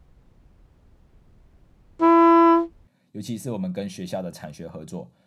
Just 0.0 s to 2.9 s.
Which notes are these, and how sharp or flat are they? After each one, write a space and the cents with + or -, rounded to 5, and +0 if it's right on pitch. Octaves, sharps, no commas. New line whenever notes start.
E4 +25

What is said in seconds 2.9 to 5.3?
尤其是我们跟学校的产学合作。